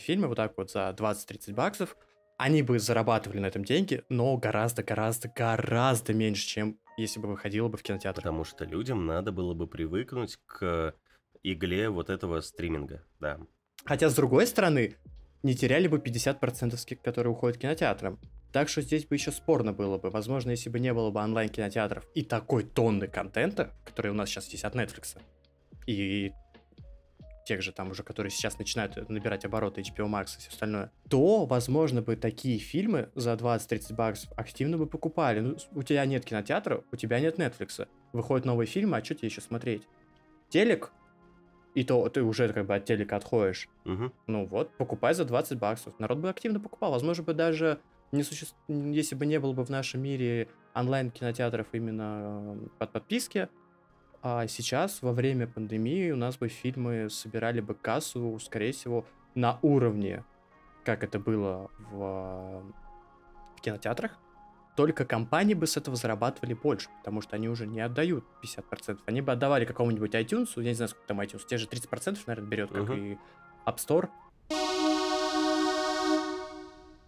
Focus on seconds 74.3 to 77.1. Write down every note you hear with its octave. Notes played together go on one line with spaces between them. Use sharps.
D#4 F#4